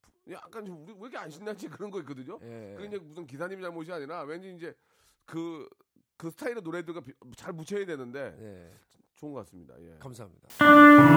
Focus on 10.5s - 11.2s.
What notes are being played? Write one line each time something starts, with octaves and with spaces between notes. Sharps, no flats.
D4
C#3 E3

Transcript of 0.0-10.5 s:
약간 좀 우리 왜 이렇게 안 신나지 그런 거 있거든요. 예. 그게 이제 무슨 기사님 잘못이 아니라 왠지 이제 그, 그 스타일의 노래들과 비- 잘 묻혀야 되는데 네. 좋은 것 같습니다. 예. 감사합니다.